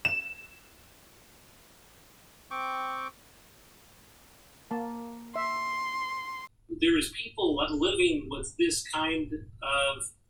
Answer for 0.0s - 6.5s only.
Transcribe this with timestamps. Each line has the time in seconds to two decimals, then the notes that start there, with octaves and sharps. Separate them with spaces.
0.05 E7
2.51 C4 G5 C#6 D6
4.71 A#3 A5
5.36 E5 C6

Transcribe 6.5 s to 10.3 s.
there was people living with this kind of